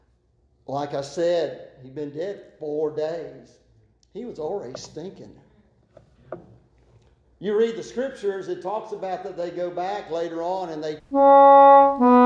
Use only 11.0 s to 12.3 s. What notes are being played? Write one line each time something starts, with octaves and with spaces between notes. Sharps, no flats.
C#4
B3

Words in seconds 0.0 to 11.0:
Like I said, he'd been dead four days. He was already stinking. You read the scriptures, it talks about that they go back later on and they